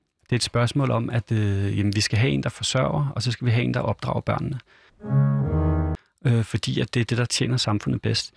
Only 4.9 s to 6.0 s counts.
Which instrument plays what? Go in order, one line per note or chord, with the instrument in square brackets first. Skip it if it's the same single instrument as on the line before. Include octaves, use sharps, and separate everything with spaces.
[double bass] C#3 G#3
E2 D#3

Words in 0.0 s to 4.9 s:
Det er et spørgsmål om, at øh, jamen, vi skal have en, der forsørger, og så skal vi have en, der opdrager børnene.